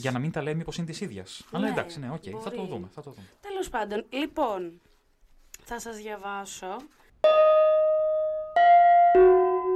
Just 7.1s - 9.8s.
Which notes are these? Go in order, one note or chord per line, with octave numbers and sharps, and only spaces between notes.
D#5
F5
F#4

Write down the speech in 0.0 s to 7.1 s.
Για να μην τα λέμε μήπως είναι της ίδιας. Αλλά Ναι, εντάξει, ναι, οκ, θα το μπορεί. δούμε. Θα το δούμε. Τέλος πάντων, λοιπόν, θα σας διαβάσω